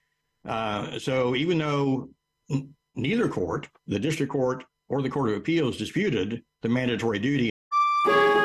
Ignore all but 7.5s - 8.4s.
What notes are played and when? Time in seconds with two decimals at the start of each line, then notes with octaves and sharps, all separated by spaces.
7.71 D6
8.07 G#4 C#5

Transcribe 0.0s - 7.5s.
Uh, so even though n- neither court, the district court or the Court of Appeals, disputed the mandatory duty